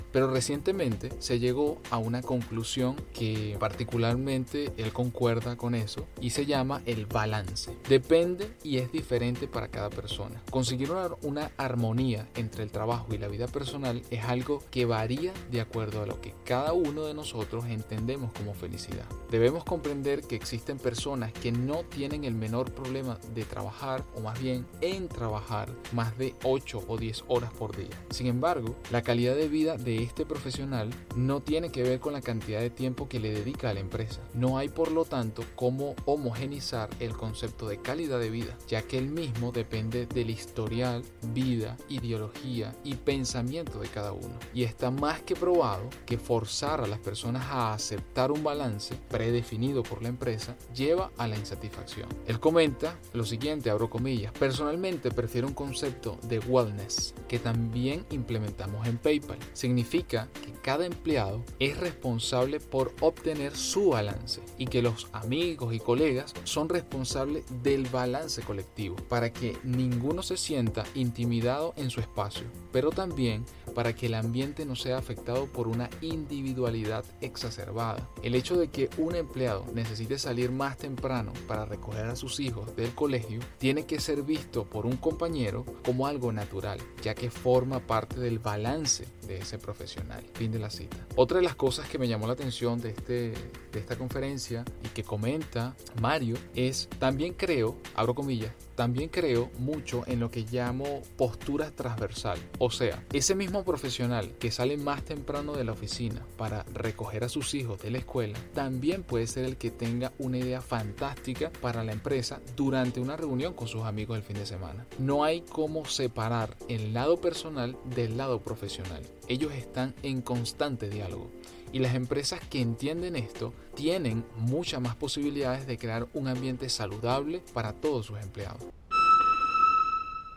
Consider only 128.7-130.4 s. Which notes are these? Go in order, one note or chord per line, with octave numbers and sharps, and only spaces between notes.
E6
E6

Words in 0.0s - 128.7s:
Pero recientemente se llegó a una conclusión que particularmente él concuerda con eso y se llama el balance. Depende y es diferente para cada persona. Conseguir una, armonía entre el trabajo y la vida personal es algo que varía de acuerdo a lo que cada uno de nosotros entendemos como felicidad. Debemos comprender que existen personas que no tienen el menor problema de trabajar o más bien en trabajar más de 8 o 10 horas por día. Sin embargo, la calidad de vida de este profesional no tiene que ver con la cantidad de tiempo que le dedica a la No hay por lo tanto cómo homogenizar el concepto de calidad de vida, ya que el mismo depende del historial, vida, ideología y pensamiento de cada uno. Y está más que probado que forzar a las personas a aceptar un balance predefinido por la empresa lleva a la insatisfacción. Él comenta lo siguiente, abro comillas, personalmente prefiero un concepto de wellness que también implementamos en PayPal. Significa que cada empleado es responsable por obtener su balance y que los amigos y colegas son responsables del balance colectivo para que ninguno se sienta intimidado en su espacio, pero también para que el ambiente no sea afectado por una individualidad exacerbada. El hecho de que un empleado necesite salir más temprano para recoger a sus hijos del colegio tiene que ser visto por un compañero como algo natural, ya que forma parte del balance de ese profesional. Fin de la cita. Otra de las cosas que me llamó la atención de, este, de esta conferencia y que comenta Mario es, también creo, abro comillas, también creo mucho en lo que llamo postura transversal. O sea, ese mismo profesional que sale más temprano de la oficina para recoger a sus hijos de la escuela, también puede ser el que tenga una idea fantástica para la empresa durante una reunión con sus amigos el fin de semana. No hay cómo separar el lado personal del lado profesional. Ellos están en constante diálogo. Y las empresas que entienden esto tienen muchas más posibilidades de crear un ambiente saludable para todos sus empleados.